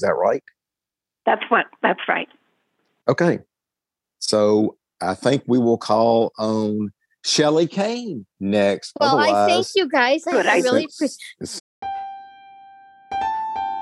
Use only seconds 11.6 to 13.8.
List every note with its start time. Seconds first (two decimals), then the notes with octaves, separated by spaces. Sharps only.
11.82 G5
13.12 G5
13.21 A5
13.56 G5